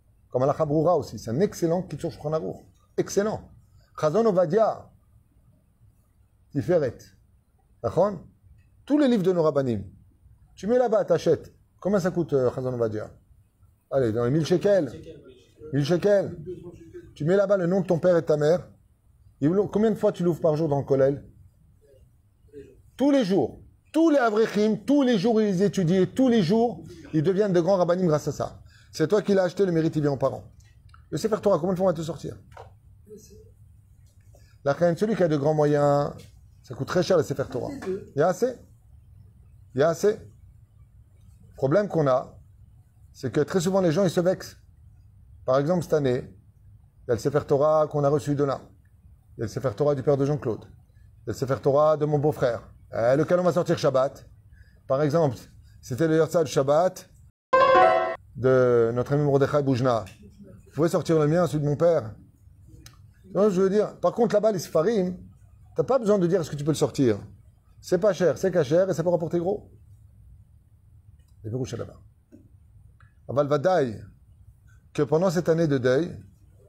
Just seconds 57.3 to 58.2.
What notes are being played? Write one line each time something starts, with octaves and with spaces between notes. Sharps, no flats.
C5
C#5
C5
F#4
E5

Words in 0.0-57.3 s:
Comme al Broura aussi, c'est un excellent Kitsur Shulchan. Excellent. Chazon Ovadia, Tiferet. D'accord? Tous les livres de nos rabbanim. Tu mets là-bas, t'achètes. Combien ça coûte, euh, Ovadia? Allez, dans les 1000 shekels. 1000 shekels. Tu mets là-bas le nom de ton père et de ta mère. Combien de fois tu l'ouvres par jour dans le kollel? Tous les jours. Tous les avrechim, tous les jours ils étudient, tous les jours ils deviennent de grands rabbinim grâce à ça. C'est toi qui l'as acheté, le mérite il vient aux parents. Le Sefer Torah, combien de fois on va te sortir? La reine, celui qui a de grands moyens, ça coûte très cher le Sefer Torah. Il y a assez Il y a assez Le problème qu'on a, c'est que très souvent les gens ils se vexent. Par exemple, cette année, il y a le Sefer Torah qu'on a reçu de là. Il y a le Sefer Torah du père de Jean-Claude. Il y a le Sefer Torah de mon beau-frère, euh, lequel on va sortir Shabbat? Par exemple, c'était le du Shabbat